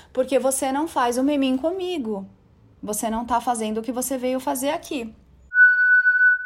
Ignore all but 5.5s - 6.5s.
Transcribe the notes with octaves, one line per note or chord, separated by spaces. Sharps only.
F#6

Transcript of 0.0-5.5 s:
Porque você não faz o mimim comigo. Você não está fazendo o que você veio fazer aqui.